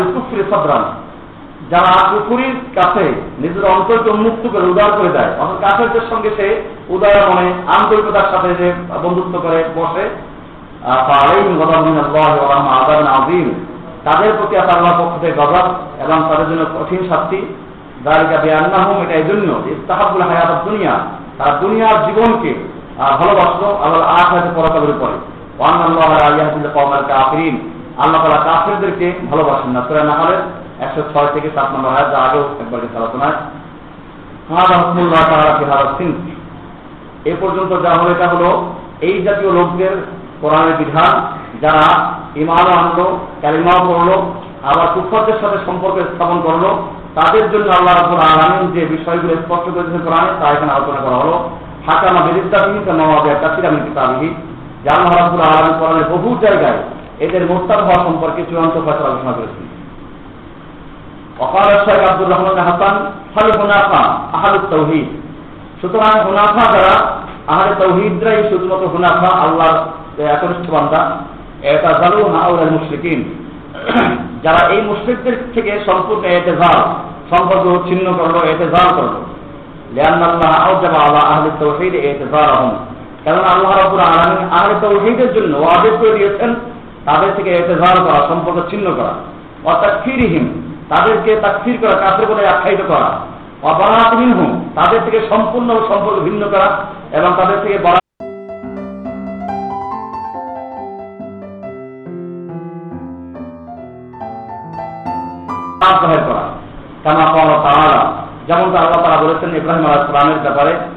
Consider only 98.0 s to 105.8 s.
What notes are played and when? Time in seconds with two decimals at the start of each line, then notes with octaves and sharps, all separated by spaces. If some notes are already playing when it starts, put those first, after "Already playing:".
98.20 G3 E5
98.49 E5
98.63 C2
98.77 D5
99.05 C2 E5
99.27 E5
99.40 F5
99.48 C3 E5 G5
99.70 G5 B5
99.81 B5
99.91 A3 A5 C6
100.13 A5 C6
100.24 G5
100.34 C4 F5 A5
100.47 F5
100.55 E5 G5
100.72 A5
100.77 G3 E5 G5
100.99 E5
101.19 G2 E5
101.42 D5
101.63 C3 E5
102.06 F3
102.49 E3
102.91 F2
103.34 E2 D5
103.67 F5
103.77 B2 E5
104.13 A5
104.20 A2 E5 G5
104.48 F5 A5
104.64 E3
104.73 A5
104.78 E5 G5
105.06 F2 F5 A5
105.48 F2 B5 D6